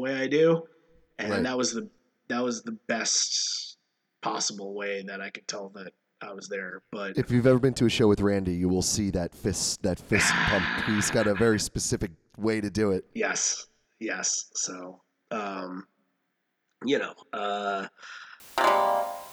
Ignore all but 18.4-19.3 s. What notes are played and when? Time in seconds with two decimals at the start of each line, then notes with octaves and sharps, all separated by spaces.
18.58 C3
18.61 A#3
18.64 G#3
18.67 G3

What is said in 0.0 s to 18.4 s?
way I do, and Right. that was the that was the best possible way that I could tell that I was there. But If you've ever been to a show with Randy, you will see that fist that fist pump. He's got a very specific way to do it. Yes, yes. So, um, you know, uh,